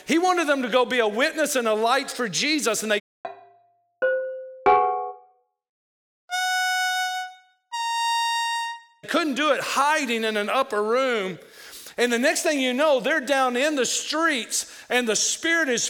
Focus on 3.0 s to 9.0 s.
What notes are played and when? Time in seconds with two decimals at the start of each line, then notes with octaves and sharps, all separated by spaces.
3.25 F5
4.02 C5
4.66 G#4 A4 B4 F#5 G#5 C#6
6.32 F#5
7.74 A#5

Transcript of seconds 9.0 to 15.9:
couldn't do it hiding in an upper room. And the next thing you know, they're down in the streets, and the Spirit is